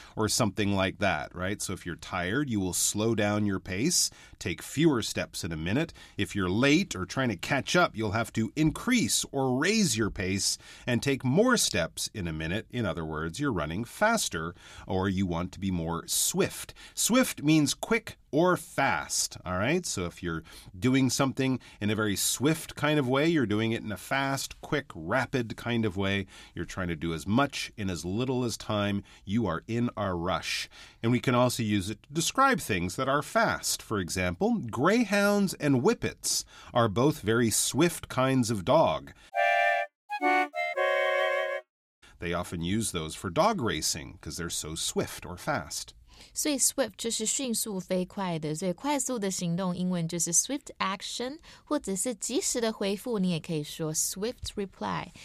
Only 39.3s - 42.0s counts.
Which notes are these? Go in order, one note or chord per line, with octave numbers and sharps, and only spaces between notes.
D5 E5 F5 G5
G#5
D4 F4 F#4 F#5
D#5 F5 E6
F#4 C5 C#5 D#5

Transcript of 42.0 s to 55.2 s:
They often use those for dog racing because they're so swift or fast. 所以 swift 就是迅速飞快的，所以快速的行动，英文就是 swift action，或者是及时的回复，你也可以说 swift reply。